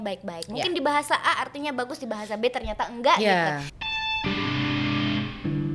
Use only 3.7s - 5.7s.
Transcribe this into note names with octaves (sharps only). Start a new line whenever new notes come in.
A5
E1 G3 G#3 D4
G#2 C3
G2 D3 E3